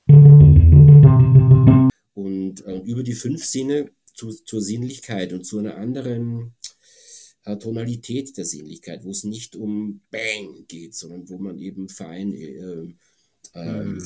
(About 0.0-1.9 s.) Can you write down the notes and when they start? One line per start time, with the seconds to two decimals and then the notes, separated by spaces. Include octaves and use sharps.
0.09 D3
0.25 D3
0.40 E2
0.56 E2
0.72 D3
0.88 D3
1.03 C3
1.19 C3
1.35 C3
1.51 C3
1.67 C3 C4